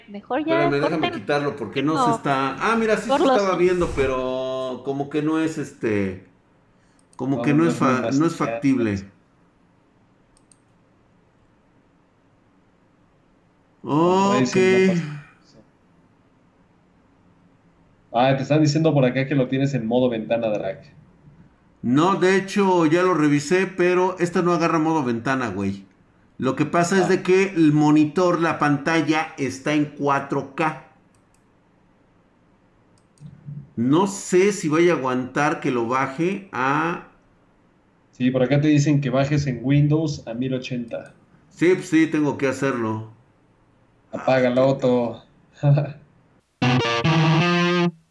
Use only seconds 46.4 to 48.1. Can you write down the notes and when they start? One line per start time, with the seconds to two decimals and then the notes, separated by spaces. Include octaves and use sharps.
46.62 C3 B3
46.81 A#4 D5
47.05 D#3 E3
47.40 F3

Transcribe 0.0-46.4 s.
mejor ya Espérame, déjame corten. quitarlo porque no, No. se está. Ah, mira, sí se Por los- estaba viendo, pero como que no es este. Como No, que no, no es, fa- no es factible. Ok. Ah, te están diciendo por acá que lo tienes en modo ventana drag. No, de hecho ya lo revisé, pero esta no agarra modo ventana, güey. Lo que pasa es de que el monitor, la pantalla está en 4K. No sé si vaya a aguantar que lo baje a... Sí, por acá te dicen que bajes en Windows a 1080. Sí, pues sí, tengo que hacerlo. Apágalo, auto.